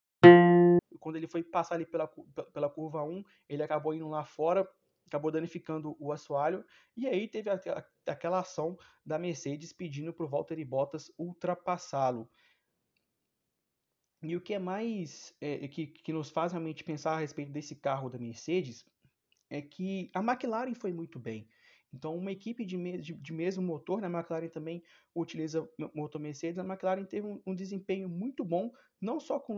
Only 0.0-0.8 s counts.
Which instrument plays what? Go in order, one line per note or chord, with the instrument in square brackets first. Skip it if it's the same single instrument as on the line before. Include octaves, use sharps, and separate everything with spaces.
[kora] F3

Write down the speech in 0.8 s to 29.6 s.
Quando ele foi passar ali pela, pela curva 1, ele acabou indo lá fora acabou danificando o assoalho, e aí teve aquela ação da Mercedes pedindo para o Valtteri Bottas ultrapassá-lo. E o que é mais é, que, que nos faz realmente pensar a respeito desse carro da Mercedes é que a McLaren foi muito bem. Então, uma equipe de, de, de mesmo motor, né? a McLaren também utiliza motor Mercedes, a McLaren teve um, um, desempenho muito bom, não só com o